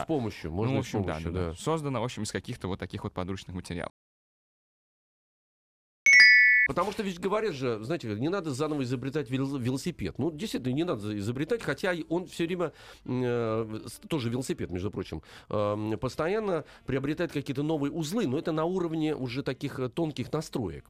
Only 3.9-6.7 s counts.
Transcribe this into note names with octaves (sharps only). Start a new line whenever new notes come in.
C#7
B6
A6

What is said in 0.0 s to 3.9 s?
с помощью, можно ну, и в с общем, да, помощью, да, да. да. Создано, в общем, из каких-то вот таких вот подручных материалов.